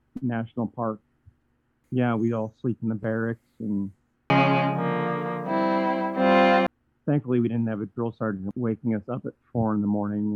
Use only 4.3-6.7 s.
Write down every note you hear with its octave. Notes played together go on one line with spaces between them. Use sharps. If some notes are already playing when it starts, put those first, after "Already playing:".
Already playing: C#3 F3 G#3 C#4
D3 F3 A#3
G3 C4 E4
G3 C4 F4